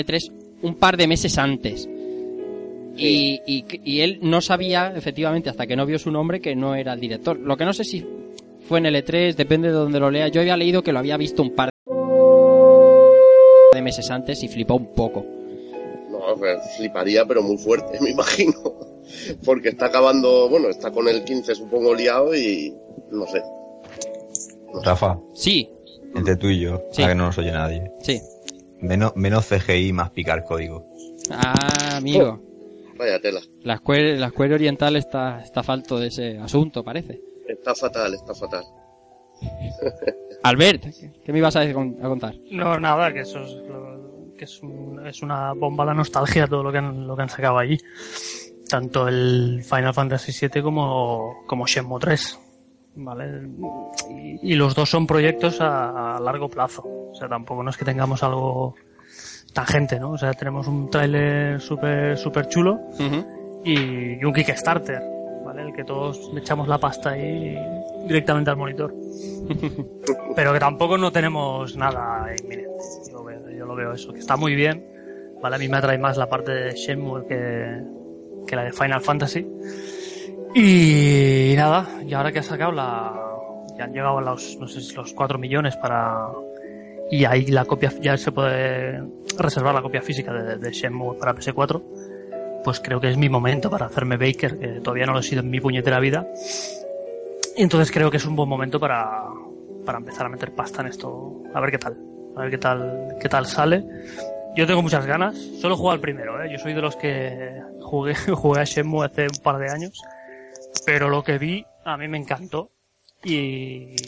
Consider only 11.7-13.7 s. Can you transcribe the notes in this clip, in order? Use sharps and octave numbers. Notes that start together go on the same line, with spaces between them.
A#2 F3 C4 C5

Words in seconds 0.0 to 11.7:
E3 un par de meses antes. Y, y, y él no sabía, efectivamente, hasta que no vio su nombre, que no era el director. Lo que no sé si fue en el E3, depende de donde lo lea. Yo había leído que lo había visto un par